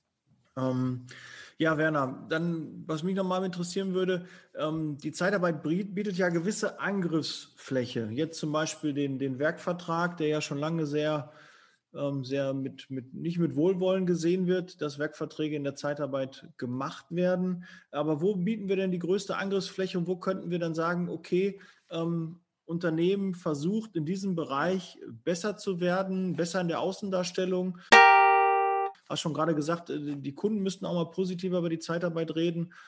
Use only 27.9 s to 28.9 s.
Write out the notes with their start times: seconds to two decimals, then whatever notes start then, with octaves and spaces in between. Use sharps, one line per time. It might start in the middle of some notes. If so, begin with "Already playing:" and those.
27.92 G4 A#4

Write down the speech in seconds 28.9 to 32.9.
Hast schon gerade gesagt, äh, die Kunden müssten auch mal positiver über die Zeitarbeit reden.